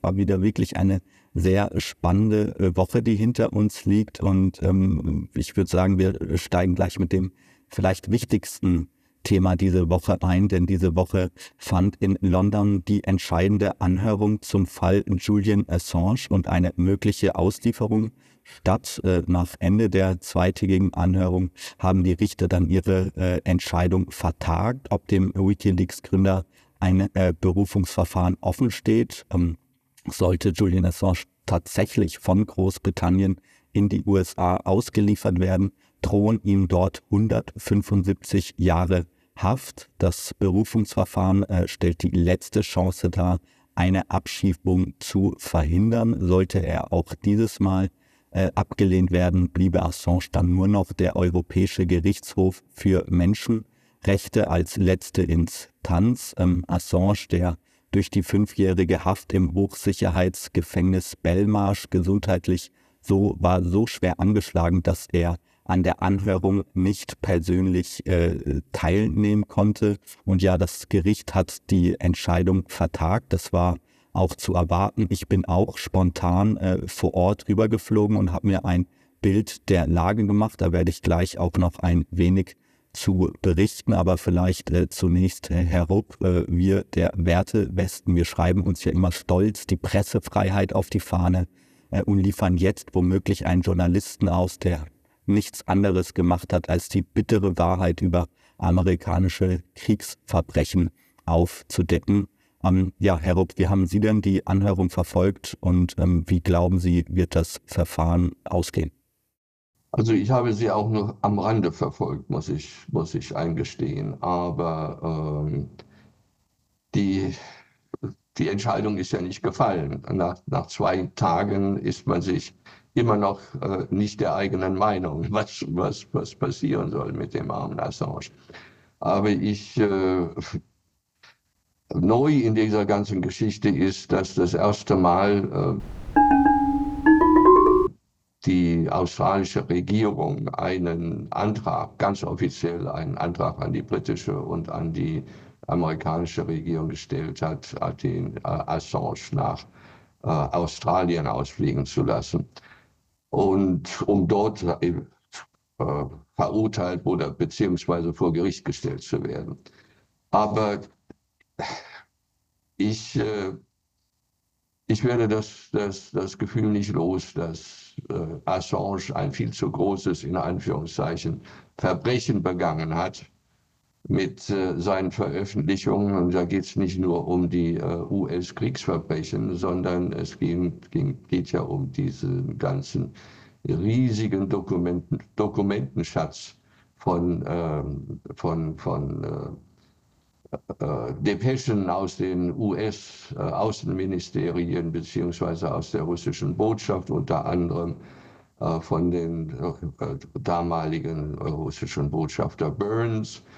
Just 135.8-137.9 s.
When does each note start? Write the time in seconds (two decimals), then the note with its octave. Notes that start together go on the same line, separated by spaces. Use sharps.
136.16 D4
136.31 C#4
136.46 D4
137.06 D#4
137.21 F4
137.36 F4
137.45 F#4
137.56 G4
137.66 G#4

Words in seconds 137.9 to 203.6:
äh, die australische Regierung einen Antrag, ganz offiziell einen Antrag an die britische und an die amerikanische Regierung gestellt hat, den äh, Assange nach äh, Australien ausfliegen zu lassen und um dort äh, verurteilt oder beziehungsweise vor Gericht gestellt zu werden. Aber ich, äh, ich werde das, das, das Gefühl nicht los, dass äh, Assange ein viel zu großes, in Anführungszeichen, Verbrechen begangen hat mit äh, seinen Veröffentlichungen. Und da geht es nicht nur um die äh, US-Kriegsverbrechen, sondern es ging, ging, geht ja um diesen ganzen riesigen Dokumenten, Dokumentenschatz von, ähm, von, von äh, äh, Depeschen aus den US-Außenministerien beziehungsweise aus der russischen Botschaft unter anderem äh, von den äh, damaligen russischen Botschafter Burns,